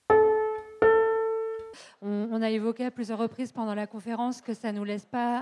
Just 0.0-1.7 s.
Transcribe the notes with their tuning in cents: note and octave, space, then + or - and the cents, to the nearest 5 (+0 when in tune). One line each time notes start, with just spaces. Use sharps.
A4 -25
A4 +20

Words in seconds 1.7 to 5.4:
on, a évoqué à plusieurs reprises pendant la conférence que ça ne nous laisse pas